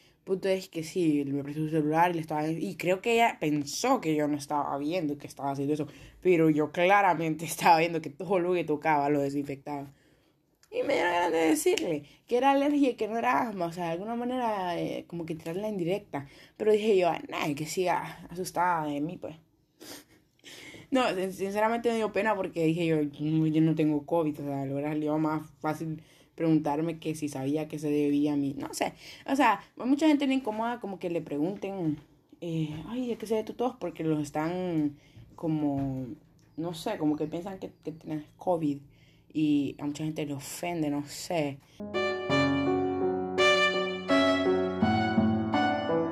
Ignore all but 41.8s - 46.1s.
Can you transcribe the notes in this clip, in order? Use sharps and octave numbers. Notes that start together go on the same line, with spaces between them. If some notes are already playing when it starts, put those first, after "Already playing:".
Already playing: G#3
F#4 D5
C#3 D5
F#4
F#3
F#3 D5
F#3
C#4 E5
F#3
A2 F#5
A2
D4 F#5
E3